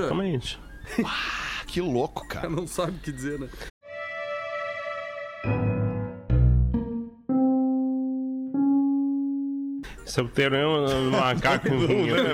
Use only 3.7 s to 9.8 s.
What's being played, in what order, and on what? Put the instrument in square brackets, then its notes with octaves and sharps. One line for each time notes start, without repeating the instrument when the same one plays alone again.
[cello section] D5 E5
[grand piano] G#1 A2 D3 [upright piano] F#2 B3 D#7
[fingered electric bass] B1
A#3
[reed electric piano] C4
C#4